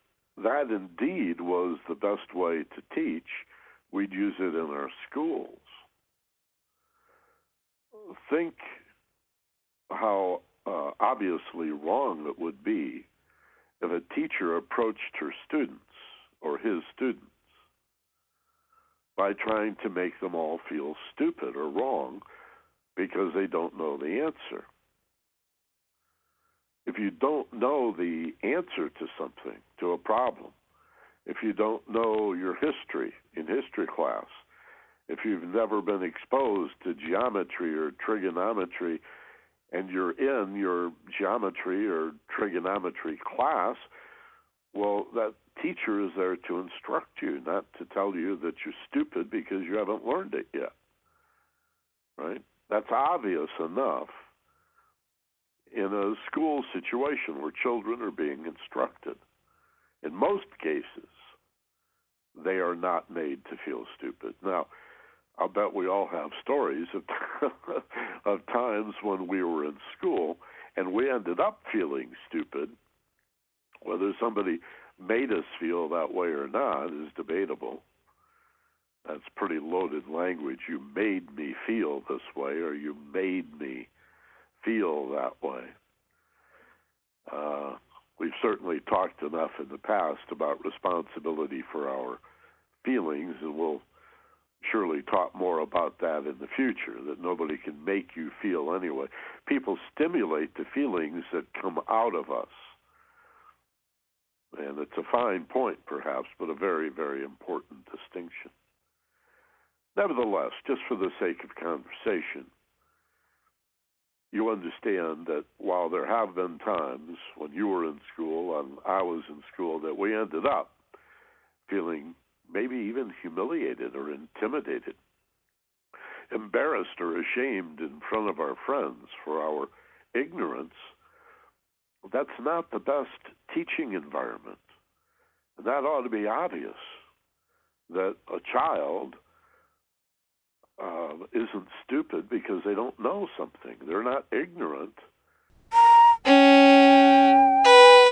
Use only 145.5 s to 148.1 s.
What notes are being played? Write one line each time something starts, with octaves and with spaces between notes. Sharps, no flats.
A#5
C#4 G5
B4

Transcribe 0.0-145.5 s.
that indeed was the best way to teach, we'd use it in our schools. Think how uh, obviously wrong it would be if a teacher approached her students or his students by trying to make them all feel stupid or wrong because they don't know the answer. If you don't know the answer to something, to a problem, if you don't know your history in history class, if you've never been exposed to geometry or trigonometry and you're in your geometry or trigonometry class, well, that teacher is there to instruct you, not to tell you that you're stupid because you haven't learned it yet. Right? That's obvious enough in a school situation where children are being instructed. In most cases, they are not made to feel stupid. Now, I'll bet we all have stories of, of times when we were in school and we ended up feeling stupid. Whether somebody made us feel that way or not is debatable. That's pretty loaded language. You made me feel this way, or you made me feel that way. Uh, we've certainly talked enough in the past about responsibility for our feelings, and we'll surely talk more about that in the future, that nobody can make you feel anyway. People stimulate the feelings that come out of us. And it's a fine point, perhaps, but a very, very important distinction. Nevertheless, just for the sake of conversation, you understand that while there have been times when you were in school and I was in school that we ended up feeling maybe even humiliated or intimidated, embarrassed or ashamed in front of our friends for our ignorance, that's not the best teaching environment. And that ought to be obvious that a child uh, isn't stupid because they don't know something. They're not ignorant